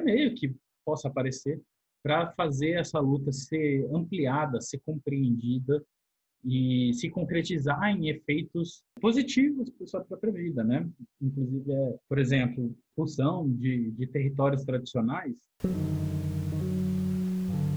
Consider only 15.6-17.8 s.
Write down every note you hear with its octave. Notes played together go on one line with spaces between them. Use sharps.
F#3
F#2 D3 D#3
D#3
F#3
G2 D3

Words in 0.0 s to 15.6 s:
meio que possa aparecer para fazer essa luta ser ampliada, ser compreendida e se concretizar em efeitos positivos para sua própria vida, né? Inclusive, é, por exemplo, função de, de territórios tradicionais,